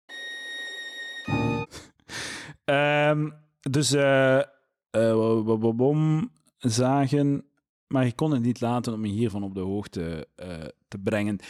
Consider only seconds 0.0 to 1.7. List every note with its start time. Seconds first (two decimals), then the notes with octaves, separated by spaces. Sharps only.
0.10 A#6
1.27 A1 D2 A#2 A5 D#6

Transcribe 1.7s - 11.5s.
Ehm, dus, eh bom, zagen... Maar ik kon het niet laten om je hiervan op de hoogte eh, te brengen.